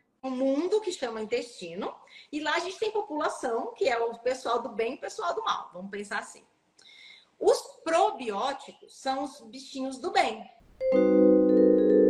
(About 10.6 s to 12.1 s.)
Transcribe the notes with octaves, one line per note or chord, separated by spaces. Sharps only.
C5
G3 C4 D#4 F#4 B4
A4
A#4
G#4
A4